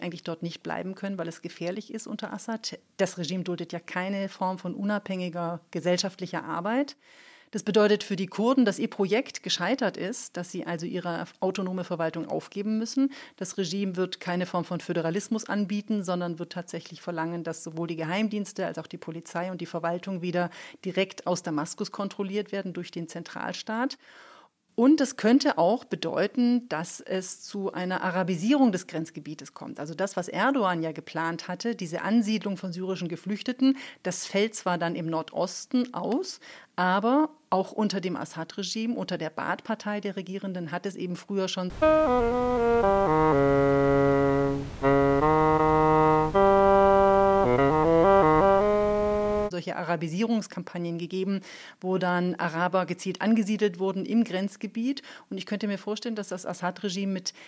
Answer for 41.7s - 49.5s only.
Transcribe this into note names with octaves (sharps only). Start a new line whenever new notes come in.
D#4
B3
A#3
B3
A#3
G3
D#3
C#3
C#3
D#3
D#3
G3
B2
C#3
D#3
E3
G3
D#3
G3
G#3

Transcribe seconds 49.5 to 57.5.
solche Arabisierungskampagnen gegeben, wo dann Araber gezielt angesiedelt wurden im Grenzgebiet. Und ich könnte mir vorstellen, dass das Assad-Regime mit